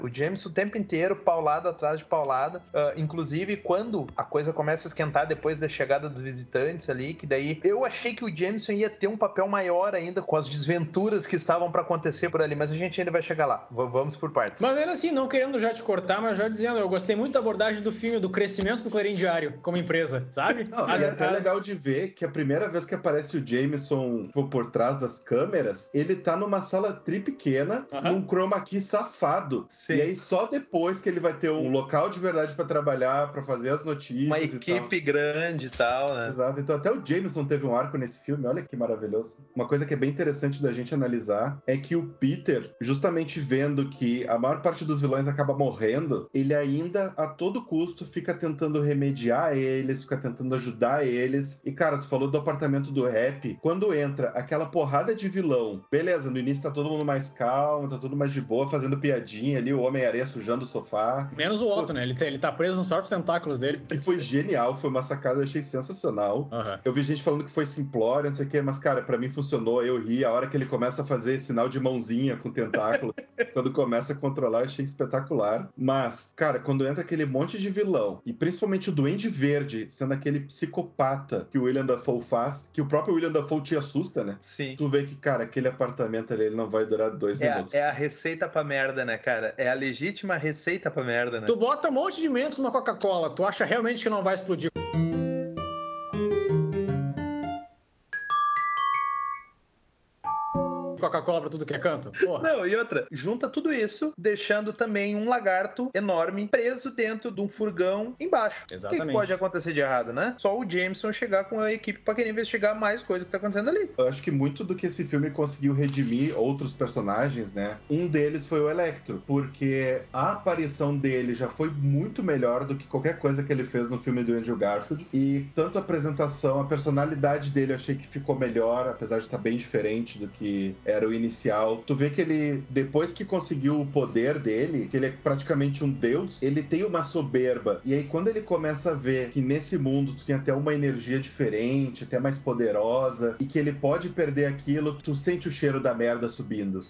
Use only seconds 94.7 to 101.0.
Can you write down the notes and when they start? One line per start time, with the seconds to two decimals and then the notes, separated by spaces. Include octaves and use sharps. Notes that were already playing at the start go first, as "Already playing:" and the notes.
94.76 A#4
94.93 E3
95.12 C4
95.57 D5
96.13 G#3
96.31 G4
96.49 D#3
96.72 G3
96.88 C#3
97.17 D4
97.43 F5
98.13 G#6
98.30 D6
98.57 B6
98.77 C#6
98.94 C#7
100.24 G#5 A5 D6
100.55 F3 C4 C#5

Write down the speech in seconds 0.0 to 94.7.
O Jameson o tempo inteiro, paulada atrás de paulada. Uh, inclusive, quando a coisa começa a esquentar depois da chegada dos visitantes ali, que daí eu achei que o Jameson ia ter um papel maior ainda com as desventuras que estavam para acontecer por ali, mas a gente ainda vai chegar lá. V vamos por partes. Mas ainda assim, não querendo já te cortar, mas já dizendo, eu gostei muito abordagem do filme, do crescimento do Clarim Diário como empresa, sabe? Não, As, é até legal de ver que a primeira vez que aparece o Jameson tipo, por trás das câmeras, ele tá numa sala tri pequena, uhum. num chroma key safado. Sim. E aí só depois que ele vai ter um local de verdade para trabalhar, para fazer as notícias. Uma equipe grande e tal, né? Exato. Então até o Jameson teve um arco nesse filme, olha que maravilhoso. Uma coisa que é bem interessante da gente analisar é que o Peter, justamente vendo que a maior parte dos vilões acaba morrendo, ele ainda a todo custo fica tentando remediar eles, fica tentando ajudar eles. E, cara, tu falou do apartamento do rap. Quando entra aquela porrada de vilão, beleza, no início tá todo mundo mais calmo, tá tudo mais de boa, fazendo piadinha ali, o Homem-Areia sujando o sofá. Menos o Otto, né? Ele tá, ele tá preso nos próprios tentáculos dele. Que foi genial, foi uma sacada, eu achei sensacional. Uhum. Eu vi gente falando que foi simplório, não sei o quê, mas, cara, para mim funcionou, eu ri. A hora que ele começa a fazer sinal de mãozinha com o tentáculo, quando começa a controlar, eu achei espetacular. Mas, cara, quando entra aquele monte monte de vilão, e principalmente o Duende Verde, sendo aquele psicopata que o William Dafoe faz, que o próprio William Dafoe te assusta, né? Sim. Tu vê que, cara, aquele apartamento ali ele não vai durar dois é, minutos. É a receita pra merda, né, cara? É a legítima receita pra merda, né? Tu bota um monte de mentos numa Coca-Cola, tu acha realmente que não vai explodir